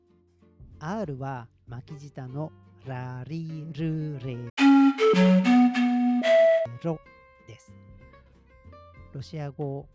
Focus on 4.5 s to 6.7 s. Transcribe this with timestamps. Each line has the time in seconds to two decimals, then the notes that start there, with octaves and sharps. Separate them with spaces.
4.59 C#4
4.99 A4
5.15 F#3
5.45 B3
5.74 B3
6.23 E5